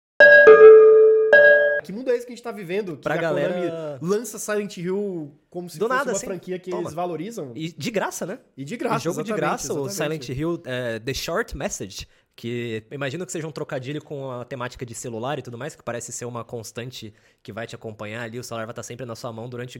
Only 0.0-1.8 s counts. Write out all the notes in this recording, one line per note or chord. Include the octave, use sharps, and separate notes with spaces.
D5
A4
D5